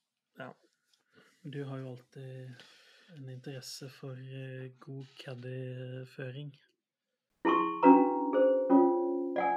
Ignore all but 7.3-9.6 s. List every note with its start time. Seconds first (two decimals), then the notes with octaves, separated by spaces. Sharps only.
7.45 E4 G#4 A5 C6 C#6
7.83 C#4 D4 F#4 B4 A#5
8.33 G#4 C5
8.70 C#4 F4 C#5
9.36 D5 F#5 G#5